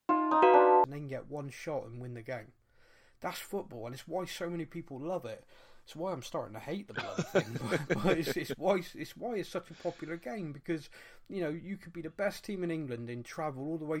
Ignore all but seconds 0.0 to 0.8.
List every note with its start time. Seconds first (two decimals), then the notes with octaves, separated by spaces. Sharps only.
0.09 D#4 F4
0.31 D#4
0.42 F#4 B4 F5
0.53 D4